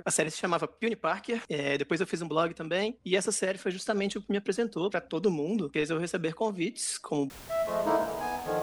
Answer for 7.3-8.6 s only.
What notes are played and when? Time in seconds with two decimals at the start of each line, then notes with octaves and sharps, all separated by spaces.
7.49 E5
7.66 F3 G#3 A3
7.85 D3 G#3 A#3 D#4 E4
8.03 E3
8.20 B3 G#5
8.46 D3 D#3 F3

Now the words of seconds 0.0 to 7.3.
A série se chamava Puny Parker, é, depois eu fiz um blog também, e essa série foi justamente o que me apresentou para todo mundo, fez eu receber convites, como,